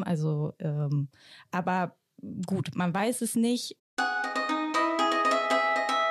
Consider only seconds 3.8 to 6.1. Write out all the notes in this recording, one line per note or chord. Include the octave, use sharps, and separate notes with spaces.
G#4 F#5
D#5
D#5
D#4
E4 D#5
G#4
D#5
D#5
E5
G#4 E5
D#5
E5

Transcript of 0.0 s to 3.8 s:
Also, ähm, aber gut, man weiß es nicht.